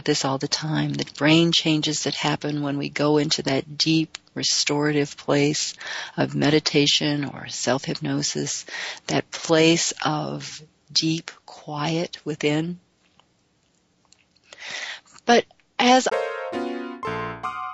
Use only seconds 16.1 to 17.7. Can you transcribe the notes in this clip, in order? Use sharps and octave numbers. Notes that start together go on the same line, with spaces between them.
A4 A#4 C5 C#5 D#5 F5
B3 C#4 F4 F#4
A#1 A4 C6
F#5 C6 D6 D#6 F6